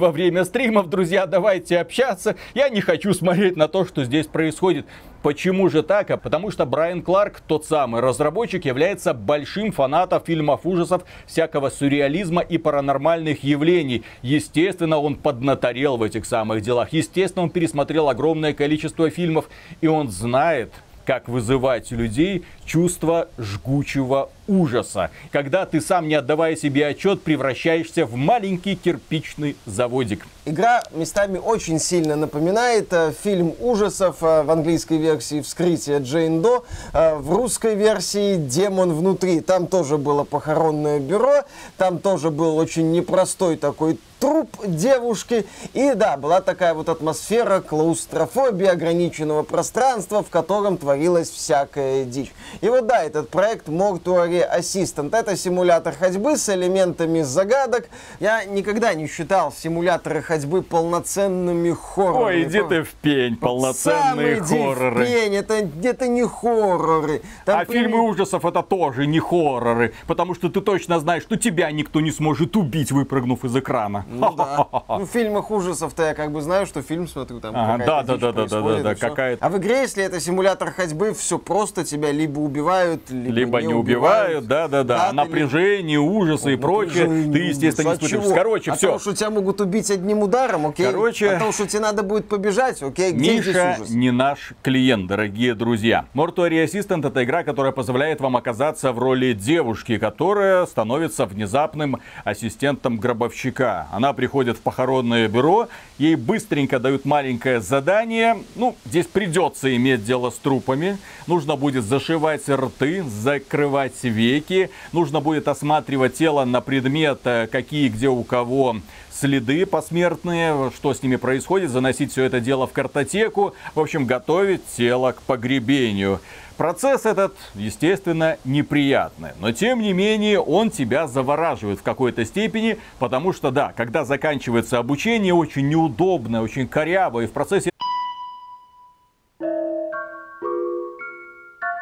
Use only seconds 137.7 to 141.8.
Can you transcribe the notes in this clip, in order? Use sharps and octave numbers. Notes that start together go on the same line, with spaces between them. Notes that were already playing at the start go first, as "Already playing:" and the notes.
B5
E4 C#5 D#5 E5
C#6 F6 G6
F4 G#4 B4 C#6 D6
F6 C#7
F5 C#6 F6 F#6 A6